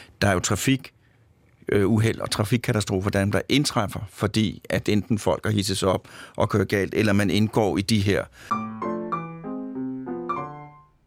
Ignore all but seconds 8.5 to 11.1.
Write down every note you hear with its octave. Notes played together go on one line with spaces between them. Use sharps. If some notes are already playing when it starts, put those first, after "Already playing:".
A2 D6
F3 A3 D4 C6
E3 D6
G#3 C4
C3
F3 B3
D6
D3 C6